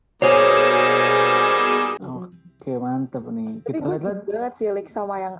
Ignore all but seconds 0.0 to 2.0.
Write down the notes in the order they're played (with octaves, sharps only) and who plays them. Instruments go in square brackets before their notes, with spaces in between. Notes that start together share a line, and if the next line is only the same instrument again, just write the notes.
[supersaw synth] B2 G#4 E7 [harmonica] G3 A#3 D#4 [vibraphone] C5 [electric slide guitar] C#5